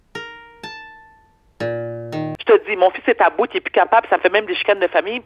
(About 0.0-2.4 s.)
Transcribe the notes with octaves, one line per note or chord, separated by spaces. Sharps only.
A#4
A5
A#2
D#3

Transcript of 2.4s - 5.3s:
te dis, mon fils est à bout, il est plus capable, ça fait même des chicanes de famille.